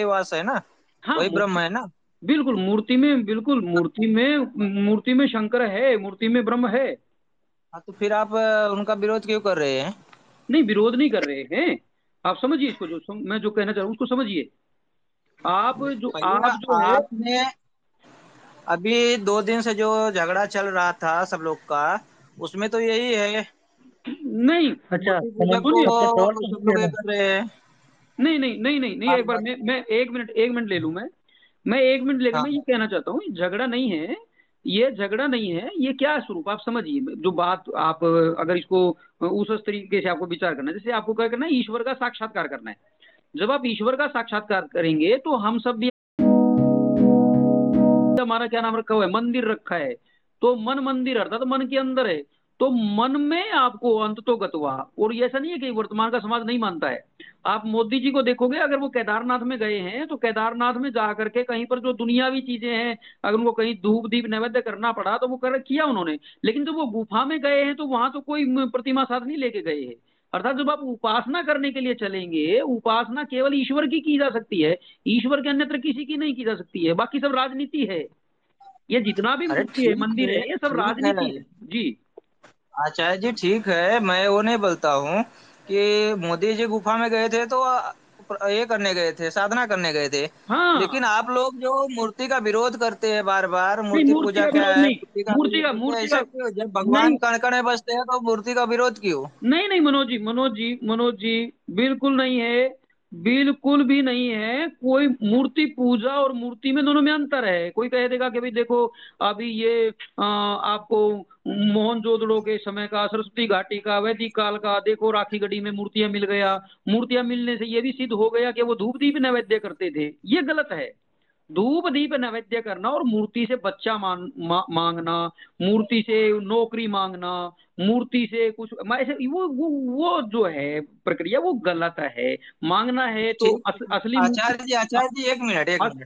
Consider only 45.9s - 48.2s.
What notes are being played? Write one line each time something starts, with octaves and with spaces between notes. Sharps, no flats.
G#3 B3 D#4
C#3
G#3 B3 D#4
C#3
G#3 B3 D#4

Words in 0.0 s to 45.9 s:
वास है ना? हाँ, वही ब्रह्म है ना? बिल्कुल मूर्ति में बिल्कुल मूर्ति में मूर्ति में शंकर है मूर्ति में ब्रह्म है। हाँ तो फिर आप उनका विरोध क्यों कर रहे हैं? नहीं विरोध नहीं कर रहे हैं। आप समझिए इसको जो सम, मैं जो कहना चाह रहा हूँ उसको समझिए। आप जो आप जो आपने अभी दो दिन से जो झगड़ा चल रहा था सब लोग का उसमें तो यही है। नहीं। अच्छा कर रहे हैं। नहीं नहीं नहीं नहीं नहीं एक बार मैं मैं एक मिनट एक मिनट ले लू मैं। मैं एक मिनट लेकर हाँ। मैं ये कहना चाहता हूँ झगड़ा नहीं है ये झगड़ा नहीं है ये क्या स्वरूप आप समझिए जो बात आप अगर इसको उस तरीके से आपको विचार करना है जैसे आपको क्या करना है ईश्वर का साक्षात्कार करना है। जब आप ईश्वर का साक्षात्कार करेंगे तो हम सब भी